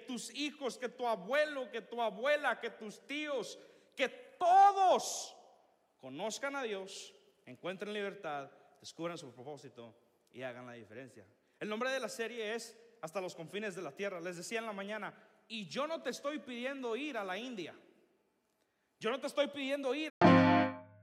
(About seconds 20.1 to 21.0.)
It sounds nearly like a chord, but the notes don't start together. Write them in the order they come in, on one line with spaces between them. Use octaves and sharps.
F3 G#2 C4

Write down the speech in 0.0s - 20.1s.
tus hijos, que tu abuelo, que tu abuela, que tus tíos, que todos conozcan a Dios, encuentren libertad, descubran su propósito y hagan la diferencia. El nombre de la serie es Hasta los confines de la tierra. Les decía en la mañana, y yo no te estoy pidiendo ir a la India. Yo no te estoy pidiendo ir